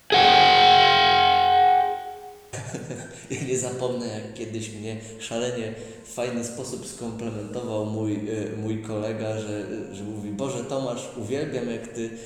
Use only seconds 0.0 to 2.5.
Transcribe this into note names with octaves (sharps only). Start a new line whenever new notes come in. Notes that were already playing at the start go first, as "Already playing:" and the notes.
G#4 F#5 G5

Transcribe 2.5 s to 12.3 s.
ja nie zapomnę, jak kiedyś mnie szalenie w fajny sposób skomplementował mój, y, mój kolega, że, że mówi, Boże Tomasz, uwielbiam jak Ty